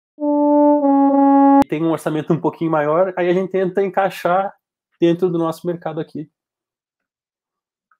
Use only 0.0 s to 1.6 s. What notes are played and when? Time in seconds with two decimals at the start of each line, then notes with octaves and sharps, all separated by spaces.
0.21 D4
0.81 C#4
1.12 C#4